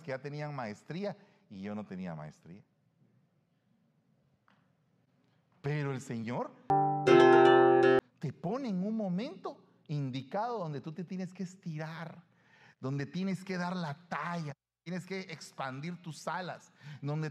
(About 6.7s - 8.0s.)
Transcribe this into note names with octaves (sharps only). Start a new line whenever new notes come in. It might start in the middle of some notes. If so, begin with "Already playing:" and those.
Already playing: D3 G3
C3 F3 A3 C5
C5
A#4
D5
C3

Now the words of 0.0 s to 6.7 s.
que ya tenían maestría y yo no tenía maestría. Pero el Señor